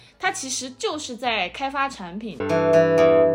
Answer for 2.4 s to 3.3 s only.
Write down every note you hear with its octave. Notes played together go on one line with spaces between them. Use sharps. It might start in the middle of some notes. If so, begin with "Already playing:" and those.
Already playing: G2 A4
E3
E3
E2